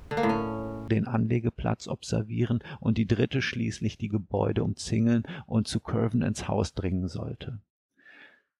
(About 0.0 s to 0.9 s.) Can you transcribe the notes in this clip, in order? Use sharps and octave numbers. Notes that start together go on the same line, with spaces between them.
D3
A#3
A2
C#4